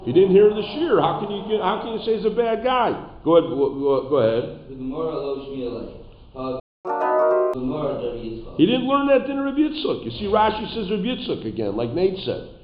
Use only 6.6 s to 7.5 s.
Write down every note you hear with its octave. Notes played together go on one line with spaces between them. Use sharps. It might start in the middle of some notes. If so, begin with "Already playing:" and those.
F#3 A#3 D4
B3 D#4 D#5 E5
F#4 A#4
G4 C5